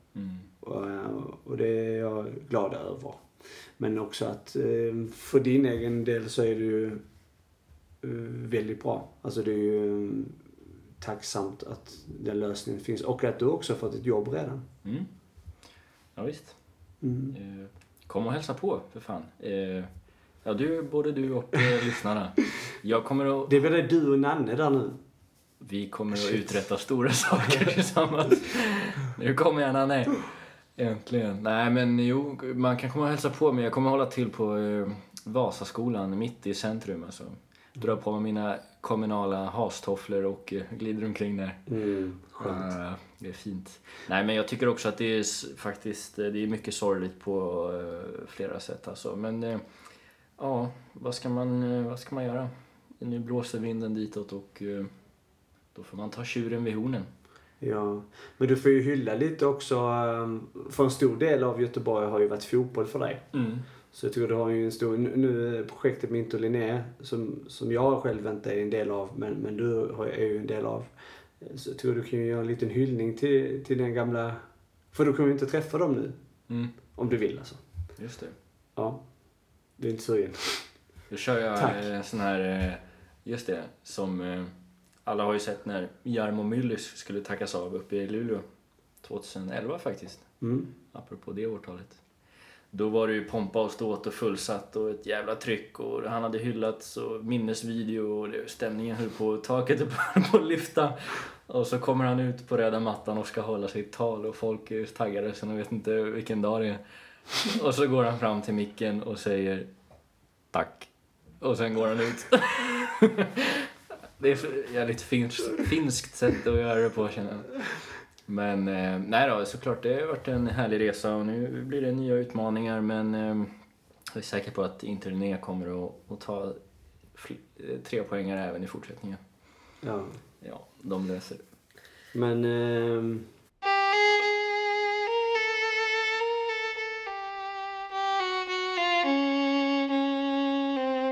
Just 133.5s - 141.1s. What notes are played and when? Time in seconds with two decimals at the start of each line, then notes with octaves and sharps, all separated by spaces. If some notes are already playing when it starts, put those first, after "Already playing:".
133.64 G4
133.93 G#4
134.21 G#4
135.07 A#4
135.35 A4
136.20 A#4
136.49 A4
136.78 A4
137.06 G4
137.91 G4
138.19 F#4
138.49 F#4
138.77 F4
139.06 C#4
139.91 C#4
140.76 C4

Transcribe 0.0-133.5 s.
Mm. Och, eh, och det är jag glad över. Men också att eh, för din egen del så är det ju eh, väldigt bra. Alltså det är ju tacksamt att den lösningen finns. Och att du också fått ett jobb redan. Mm. Ja, visst. Mm. Kom och hälsa på, för fan. Ja, du, både du och lyssnarna. Jag kommer att, Det är väl du och Nanne där nu? vi kommer att uträtta stora saker tillsammans. Nu kommer jag, Nanne. Äntligen. Nej, men jo, man kan komma och hälsa på, men jag kommer hålla till på eh, Vasaskolan, mitt i centrum. Alltså. Dra på mig mina kommunala hastofflor och eh, glider omkring där. Mm. Ja, det är fint. Nej, men jag tycker också att det är faktiskt eh, det är mycket sorgligt på eh, flera sätt. Alltså. Men eh, ja, vad ska, man, eh, vad ska man göra? Nu blåser vinden ditåt och eh, då får man ta tjuren vid hornen. Ja, men du får ju hylla lite också. ehm, För en stor del av Göteborg har ju varit fotboll för dig. Så jag tror du har ju en stor... Nu projektet med Inter Linné, som, som jag själv inte är en del av, men, men du är ju en del av. Så jag tror du kan ju göra en liten hyllning till, till den gamla... För du kommer ju inte träffa dem nu, Mm, om du vill alltså. just det. Ja. Du är inte sugen? Då kör jag Tack. eh, sån här, eh, just det, som eh, alla har ju sett när Jarmo Myllys skulle tackas av uppe i Luleå. 2011 faktiskt. Mm. apropå det årtalet. Då var det ju pompa och ståt och fullsatt och ett jävla tryck och han hade hyllats och minnesvideo och det, stämningen höll på, taket höll på att lyfta. Och så kommer han ut på röda mattan och ska hålla sitt tal och folk är taggade så de vet inte vilken dag det är. Och så går han fram till micken och säger tack. Och sen går han ut. Det är ett jävligt finskt, finskt sätt att göra det på känner jag. Men eh, nej då, såklart det har varit en härlig resa och nu blir det nya utmaningar men eh, jag är säker på att Inter Linné kommer att, att ta eh, tre poängar även i fortsättningen. Ja. Ja, de löser det. Men, ehm,